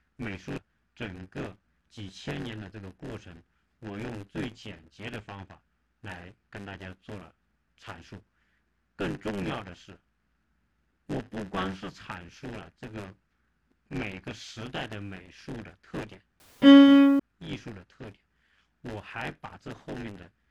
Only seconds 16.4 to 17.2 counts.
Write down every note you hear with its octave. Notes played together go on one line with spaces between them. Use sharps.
C#4